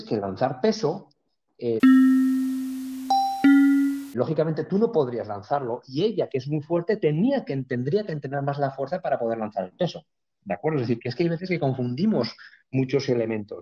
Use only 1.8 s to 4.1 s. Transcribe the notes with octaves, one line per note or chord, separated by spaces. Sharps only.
C4
G5
C#4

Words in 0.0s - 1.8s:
que lanzar peso, eh,